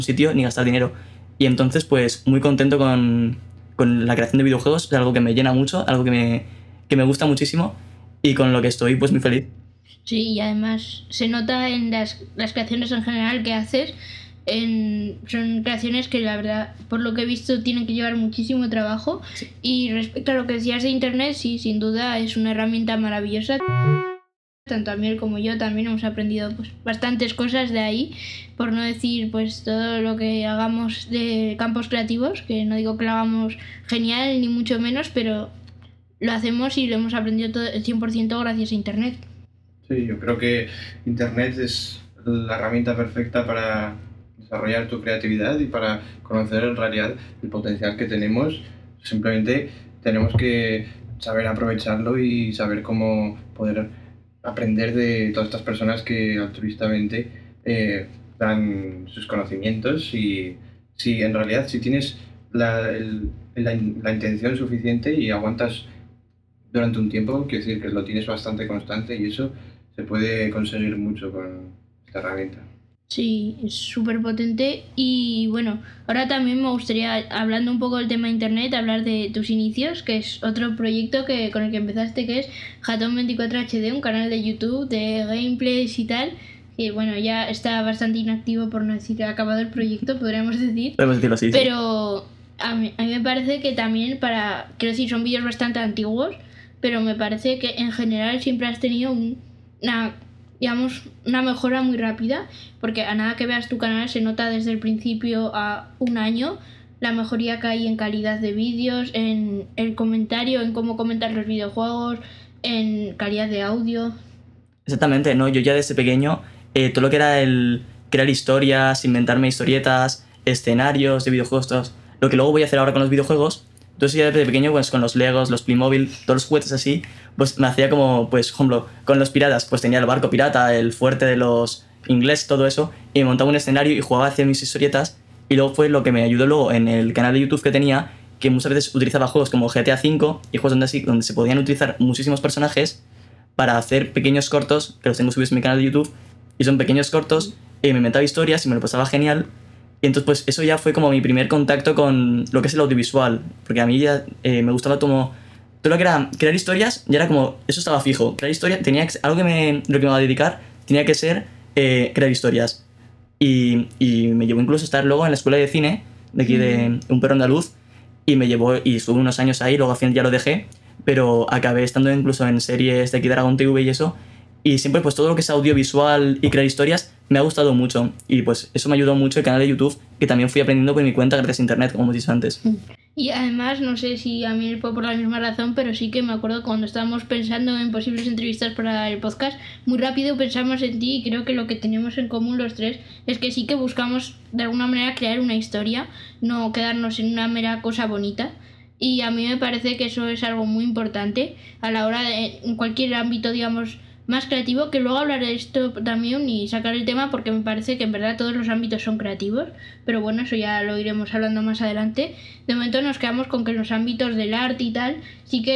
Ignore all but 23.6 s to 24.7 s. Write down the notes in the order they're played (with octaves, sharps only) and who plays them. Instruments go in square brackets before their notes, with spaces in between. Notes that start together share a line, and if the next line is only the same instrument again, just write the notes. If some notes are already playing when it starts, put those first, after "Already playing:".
Already playing: [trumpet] F#4
[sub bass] B2
D3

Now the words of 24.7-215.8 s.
Tanto Amiel como yo también hemos aprendido pues, bastantes cosas de ahí. Por no decir pues todo lo que hagamos de campos creativos, que no digo que lo hagamos genial ni mucho menos, pero lo hacemos y lo hemos aprendido todo el 100% gracias a Internet. Sí, yo creo que Internet es la herramienta perfecta para desarrollar tu creatividad y para conocer en realidad el potencial que tenemos. Simplemente tenemos que saber aprovecharlo y saber cómo poder aprender de todas estas personas que altruistamente eh, dan sus conocimientos y si en realidad si tienes la, el- la la intención suficiente y aguantas durante un tiempo, quiero decir que lo tienes bastante constante y eso se puede conseguir mucho con esta herramienta. Sí, es súper potente. Y bueno, ahora también me gustaría, hablando un poco del tema de internet, hablar de tus inicios, que es otro proyecto que, con el que empezaste, que es Hatton24HD, un canal de YouTube de gameplays y tal. Que bueno, ya está bastante inactivo, por no decir que ha acabado el proyecto, podríamos decir. Podemos decirlo así. sí. Pero a mí, a mí me parece que también para, quiero decir, son vídeos bastante antiguos, pero me parece que en general siempre has tenido un- una, digamos, una mejora muy rápida, porque a nada que veas tu canal se nota desde el principio a un año la mejoría que hay en calidad de vídeos, en el comentario, en cómo comentar los videojuegos, en calidad de audio. Exactamente, no, yo ya desde pequeño, eh, todo lo que era el crear historias, inventarme historietas, escenarios de videojuegos, todos- lo que luego voy a hacer ahora con los videojuegos, entonces ya desde pequeño, pues con los Legos, los Playmobil, todos los juguetes así, pues me hacía como, pues, por ejemplo, con los piratas, pues tenía el barco pirata, el fuerte de los ingleses, todo eso, y me montaba un escenario y jugaba hacia mis historietas, y luego fue lo que me ayudó luego en el canal de YouTube que tenía, que muchas veces utilizaba juegos como GTA V y juegos donde, así, donde se podían utilizar muchísimos personajes, para hacer pequeños cortos, que los tengo subidos en mi canal de YouTube, y son pequeños cortos, y me inventaba historias y me lo pasaba genial. Y entonces, pues eso ya fue como mi primer contacto con lo que es el audiovisual, porque a mí ya eh, me gustaba como. Todo lo que era crear historias, ya era como. Eso estaba fijo. Crear historias, tenía que algo que me, lo que me iba a dedicar, tenía que ser eh, crear historias. Y, y me llevó incluso a estar luego en la escuela de cine, de aquí de un perro andaluz, y me llevó, y estuve unos años ahí, luego al final ya lo dejé, pero acabé estando incluso en series de aquí de Aragón TV y eso, y siempre pues todo lo que es audiovisual y crear historias me ha gustado mucho, y pues eso me ayudó mucho el canal de YouTube, que también fui aprendiendo por mi cuenta gracias a internet, como hemos dicho antes. Y además, no sé si a mí fue por la misma razón, pero sí que me acuerdo cuando estábamos pensando en posibles entrevistas para el podcast, muy rápido pensamos en ti y creo que lo que tenemos en común los tres es que sí que buscamos de alguna manera crear una historia, no quedarnos en una mera cosa bonita. Y a mí me parece que eso es algo muy importante a la hora de, en cualquier ámbito, digamos, más creativo, que luego hablaré de esto también y sacar el tema porque me parece que en verdad todos los ámbitos son creativos, pero bueno, eso ya lo iremos hablando más adelante. De momento nos quedamos con que en los ámbitos del arte y tal sí que